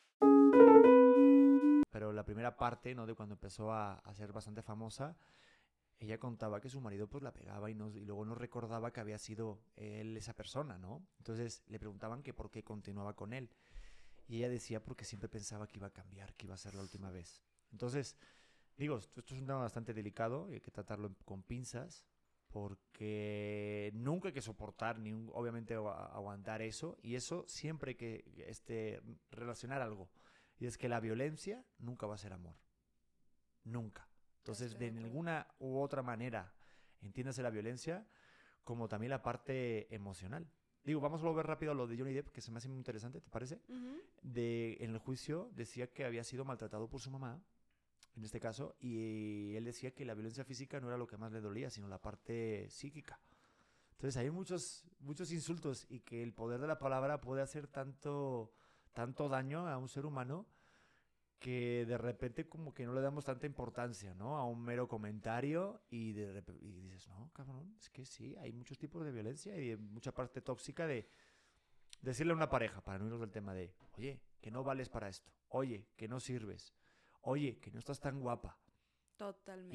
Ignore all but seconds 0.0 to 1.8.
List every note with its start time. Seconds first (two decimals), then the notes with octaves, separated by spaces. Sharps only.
0.22 C#4 G#4
0.53 C#4 B4
0.60 A#4
0.67 A4
0.75 A#4
0.83 C4 B4
1.15 C#4
1.61 D4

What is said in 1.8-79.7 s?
Pero la primera parte, ¿no? De cuando empezó a, a ser bastante famosa, ella contaba que su marido pues la pegaba y, no, y luego no recordaba que había sido él esa persona, ¿no? Entonces le preguntaban que por qué continuaba con él. Y ella decía porque siempre pensaba que iba a cambiar, que iba a ser la última vez. Entonces, digo, esto, es un tema bastante delicado y hay que tratarlo con pinzas porque nunca hay que soportar ni obviamente aguantar eso y eso siempre hay que este, relacionar algo y es que la violencia nunca va a ser amor nunca entonces de ninguna u otra manera entiéndase la violencia como también la parte emocional. Digo, vamos a volver rápido a lo de Johnny Depp, que se me hace muy interesante, ¿te parece? De, en el juicio decía que había sido maltratado por su mamá, en este caso, y él decía que la violencia física no era lo que más le dolía, sino la parte psíquica. Entonces hay muchos, muchos insultos y que el poder de la palabra puede hacer tanto, tanto daño a un ser humano que de repente como que no le damos tanta importancia, ¿no? A un mero comentario y, de repe- y dices, no, cabrón, es que sí, hay muchos tipos de violencia y de mucha parte tóxica de decirle a una pareja, para no irnos del tema de, oye, que no vales para esto, oye, que no sirves, oye, que no estás tan guapa. Totalmente.